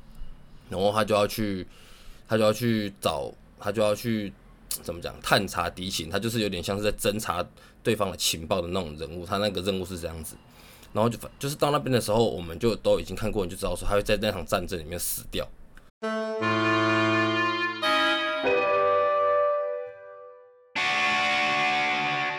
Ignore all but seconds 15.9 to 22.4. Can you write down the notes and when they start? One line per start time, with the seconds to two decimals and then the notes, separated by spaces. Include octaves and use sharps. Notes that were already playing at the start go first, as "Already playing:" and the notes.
16.03 A3
16.41 A2 F4
17.83 C#4 E4 D#5
18.43 G4 B4 D5 D#7
20.76 D4 F#4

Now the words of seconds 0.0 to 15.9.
然后他就要去，他就要去找，他就要去怎么讲？探查敌情，他就是有点像是在侦查对方的情报的那种人物。他那个任务是这样子。然后就就是到那边的时候，我们就都已经看过，你就知道说他会在那场战争里面死掉。